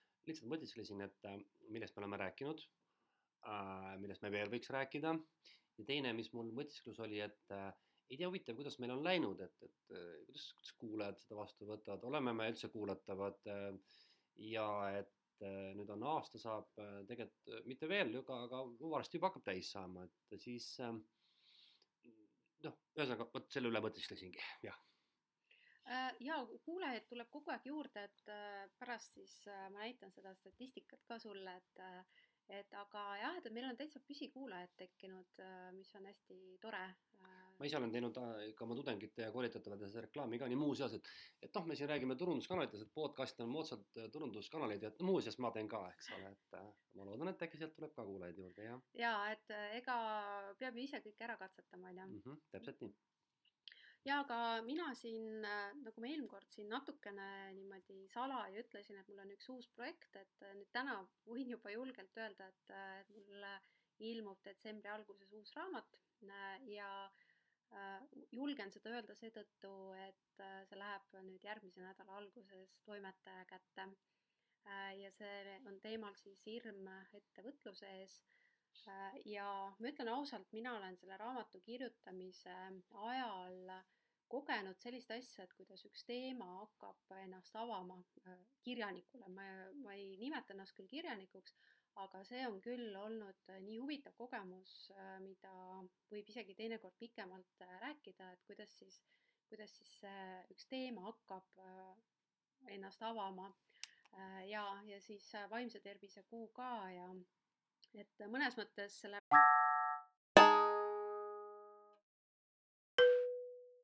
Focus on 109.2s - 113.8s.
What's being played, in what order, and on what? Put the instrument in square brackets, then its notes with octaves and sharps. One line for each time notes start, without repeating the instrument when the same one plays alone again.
[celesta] F#5 A5 D6 E6 G#6 A#6
[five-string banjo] G#3 D#4 G#4 A5
[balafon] B4